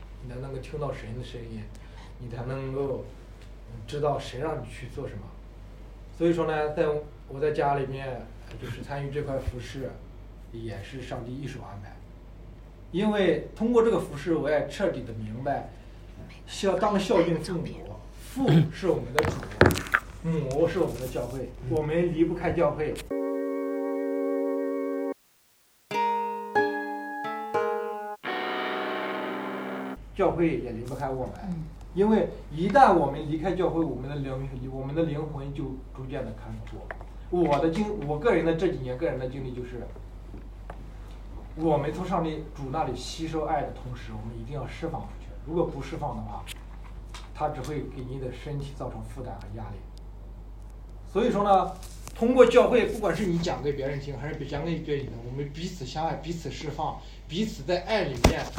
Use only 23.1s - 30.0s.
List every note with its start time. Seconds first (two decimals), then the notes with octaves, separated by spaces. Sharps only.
23.11 C#4 G4 A#4 C#5
25.91 G#3 A#4
26.55 D4 G#4 G#5
27.24 A3
27.54 G#3 A#4
28.25 C2 F#4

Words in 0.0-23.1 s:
你才能够听到神的声音，你才能够知道神让你去做什么。所以说呢，在我在家里面就是参与这块服饰，也是上帝一手安排。因为通过这个服饰，我也彻底的明白，孝当孝敬父母，父是我们的主，母是我们的教会，我们离不开教会，